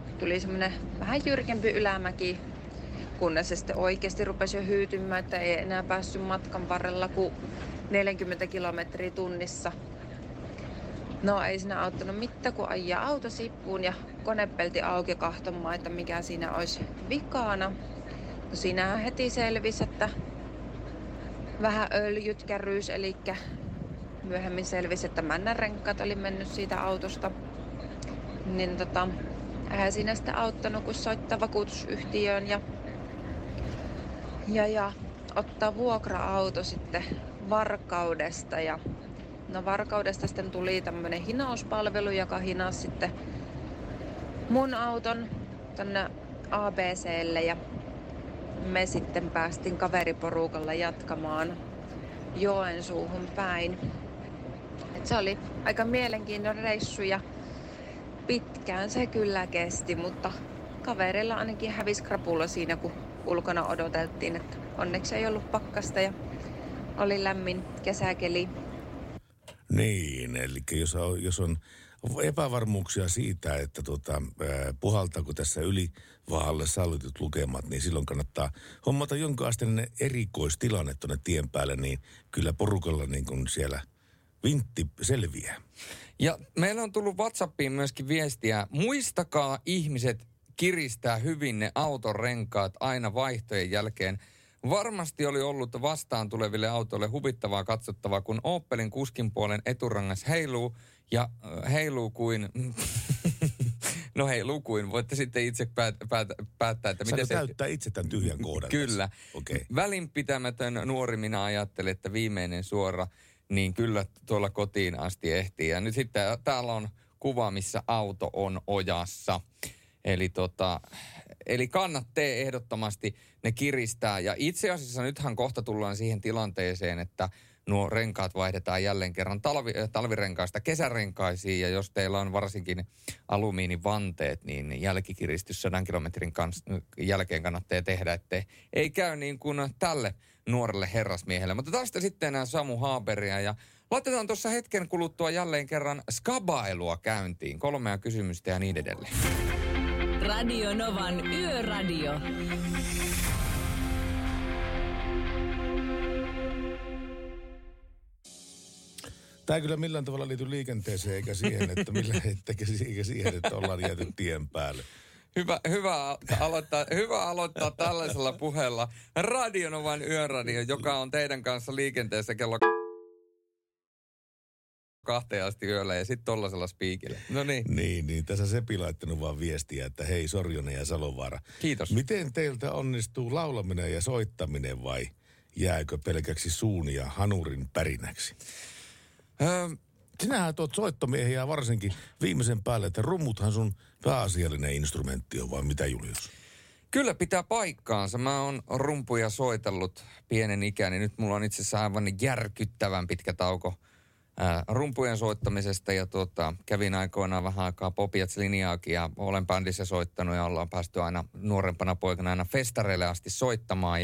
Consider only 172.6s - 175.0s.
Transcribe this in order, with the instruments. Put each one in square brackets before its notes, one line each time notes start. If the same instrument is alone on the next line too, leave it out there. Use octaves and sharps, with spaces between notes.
[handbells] F4 A4 G#5 B5 D6 G#6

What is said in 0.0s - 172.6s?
tuli semmoinen vähän jyrkempi ylämäki, kunnes se sitten oikeasti rupesi jo hyytymään, että ei enää päässyt matkan varrella kuin 40 kilometriä tunnissa. No ei siinä auttanut mitään, kun ajaa auto sippuun ja konepelti auki kahtomaan, että mikä siinä olisi vikaana. No siinä heti selvisi, että vähän öljyt kärryys, eli myöhemmin selvisi, että männänrenkaat oli mennyt siitä autosta. Niin tota, eihän siinä sitten auttanut, kun soittaa vakuutusyhtiöön ja, ja, ja ottaa vuokra-auto sitten Varkaudesta. Ja, no Varkaudesta sitten tuli tämmöinen hinauspalvelu, joka hinasi sitten mun auton tänne ABClle ja me sitten päästiin kaveriporukalla jatkamaan Joensuuhun päin. Et se oli aika mielenkiintoinen reissu ja pitkään se kyllä kesti, mutta kaverilla ainakin hävisi krapulla siinä, kun ulkona odoteltiin, että onneksi ei ollut pakkasta ja oli lämmin kesäkeli. Niin, eli jos on, jos on epävarmuuksia siitä, että tota, puhaltaako tässä yli vaalle sallitut lukemat, niin silloin kannattaa hommata jonkin asteinen erikoistilanne tuonne tien päälle, niin kyllä porukalla niin kuin siellä vintti selviää. Ja meillä on tullut WhatsAppiin myöskin viestiä, muistakaa ihmiset kiristää hyvin ne autorenkaat aina vaihtojen jälkeen. Varmasti oli ollut vastaan tuleville autoille huvittavaa katsottavaa, kun Opelin kuskin puolen eturangas heiluu ja äh, heiluu kuin... no heiluu kuin. Voitte sitten itse päät, päät, päättää, että miten se... täyttää itse tämän tyhjän kohdan. Kyllä. Okay. Välinpitämätön nuori minä ajattelin, että viimeinen suora, niin kyllä tuolla kotiin asti ehtii. Ja nyt sitten täällä on kuva, missä auto on ojassa. Eli, tota, eli kannattaa ehdottomasti ne kiristää. Ja itse asiassa nythän kohta tullaan siihen tilanteeseen, että nuo renkaat vaihdetaan jälleen kerran talvi, talvirenkaista kesärenkaisiin. Ja jos teillä on varsinkin alumiinivanteet, niin jälkikiristys 100 kilometrin kans, jälkeen kannattaa tehdä, että ei käy niin kuin tälle nuorelle herrasmiehelle. Mutta tästä sitten enää Samu Haaberia ja laitetaan tuossa hetken kuluttua jälleen kerran skabailua käyntiin. Kolmea kysymystä ja niin edelleen. Radio Novan Yöradio. Tämä kyllä millään tavalla liity liikenteeseen eikä siihen, että, millä, eikä siihen, että ollaan jääty tien päälle. Hyvä, hyvä, aloittaa, hyvä aloittaa tällaisella puheella Radionovan yöradio, joka on teidän kanssa liikenteessä kello